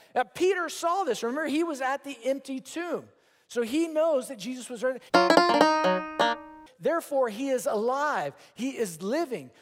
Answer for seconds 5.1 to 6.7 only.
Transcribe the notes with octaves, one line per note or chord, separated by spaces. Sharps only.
F#3 F4
E4
F4
A#3 D4
D#4
F#3
A#3 D4